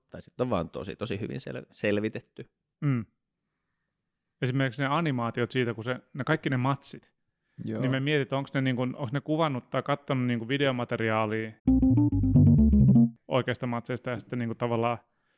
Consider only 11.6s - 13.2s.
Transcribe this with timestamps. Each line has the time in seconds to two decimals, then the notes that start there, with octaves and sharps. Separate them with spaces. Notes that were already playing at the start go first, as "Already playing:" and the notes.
11.67 A#1 C4
11.82 C4
11.90 A#2
11.97 D4
12.12 G1 C#4
12.23 C4
12.35 G2 D3 B3
12.47 A#3
12.58 C#2 A3
12.73 G#3
12.80 C3
12.88 G3
12.95 A#3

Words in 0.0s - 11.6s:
Tai sitten on vaan tosi, tosi hyvin sel, selvitetty. Mm. Esimerkiksi ne animaatiot siitä, kun se, ne kaikki ne matsit, Joo. niin me mietitään, onko ne, niin kuin, onko ne kuvannut tai katsonut niin kuin videomateriaalia